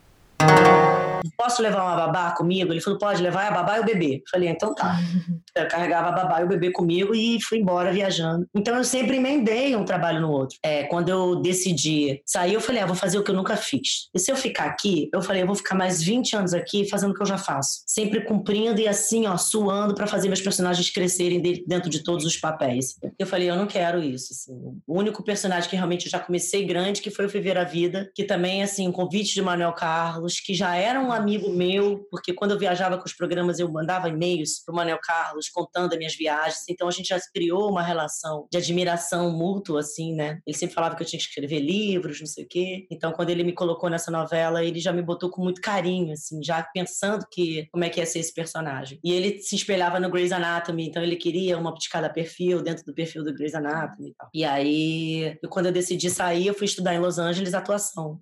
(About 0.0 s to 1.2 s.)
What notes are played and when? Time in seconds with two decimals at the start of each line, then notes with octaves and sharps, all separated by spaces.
0.40 D#3
0.48 F#3
0.57 F3
0.65 F#3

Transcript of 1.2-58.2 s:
Posso levar uma babá comigo? Ele falou, pode levar a babá e o bebê. Eu falei, então tá. Eu carregava a babá e o bebê comigo e fui embora viajando. Então eu sempre emendei um trabalho no outro. É, quando eu decidi sair, eu falei, ah, vou fazer o que eu nunca fiz. E se eu ficar aqui, eu falei, eu vou ficar mais 20 anos aqui fazendo o que eu já faço. Sempre cumprindo e assim, ó, suando para fazer meus personagens crescerem dentro de todos os papéis. Eu falei, eu não quero isso. Assim. O único personagem que realmente eu já comecei grande, que foi o Viver a Vida, que também, assim, um convite de Manuel Carlos, que já era um amigo meu, porque quando eu viajava com os programas, eu mandava e-mails pro Manuel Carlos contando as minhas viagens. Então a gente já criou uma relação de admiração mútua, assim, né? Ele sempre falava que eu tinha que escrever livros, não sei o quê. Então, quando ele me colocou nessa novela, ele já me botou com muito carinho, assim, já pensando que como é que ia ser esse personagem. E ele se espelhava no Grey's Anatomy, então ele queria uma de cada perfil dentro do perfil do Grey's Anatomy e tal. E aí, quando eu decidi sair, eu fui estudar em Los Angeles atuação.